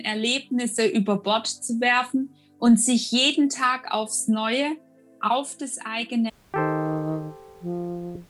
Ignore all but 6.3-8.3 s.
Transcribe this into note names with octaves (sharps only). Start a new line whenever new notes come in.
D#3 G4 A4 C5
F3